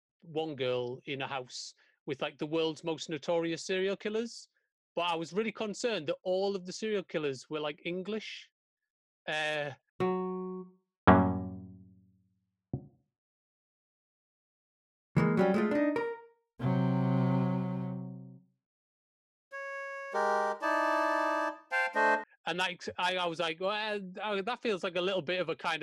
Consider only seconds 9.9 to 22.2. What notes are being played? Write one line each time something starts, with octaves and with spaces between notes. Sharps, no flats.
F#3
F#2 A2 F#3 G3 A#3 C#4
E3 G#3 A#3
F#3 G3 C#4
G#3 A3 F4
D4 D#4
A#4
C3 F#3
C#5
G#3 G4 A#4
D#4 E4 D5 A5
C5 F5 G5 A5
A3 D4 C5 D#5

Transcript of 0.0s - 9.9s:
one girl in a house with like the world's most notorious serial killers, but I was really concerned that all of the serial killers were like English. Uh,